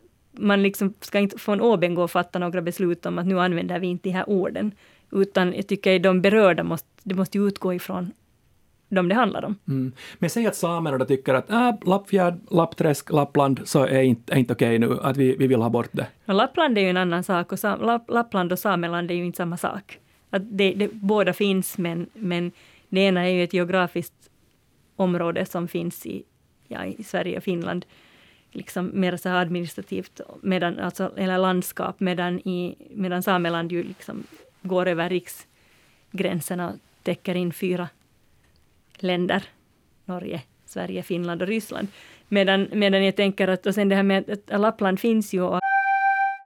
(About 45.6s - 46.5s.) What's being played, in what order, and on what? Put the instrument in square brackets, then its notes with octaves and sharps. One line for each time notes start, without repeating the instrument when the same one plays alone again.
[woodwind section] G5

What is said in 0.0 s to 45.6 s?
man liksom ska inte från oben gå och fatta några beslut om att nu använder vi inte de här orden. Utan jag tycker att de berörda måste, det måste utgå ifrån de det handlar om. Mm. Men säg att samerna då tycker att äh, Lappfjärd, Lappträsk, Lappland så är inte, är inte okej nu, att vi, vi vill ha bort det. Och Lappland är ju en annan sak och Sam, Lapp, Lappland och Sameland är ju inte samma sak. Att det, det, båda finns men, men det ena är ju ett geografiskt område som finns i, ja, i Sverige och Finland liksom mer så administrativt, medan, alltså, eller landskap, medan, i, medan Sameland ju liksom går över riksgränserna och täcker in fyra länder. Norge, Sverige, Finland och Ryssland. Medan, medan jag tänker att, och sen det här med att Lappland finns ju och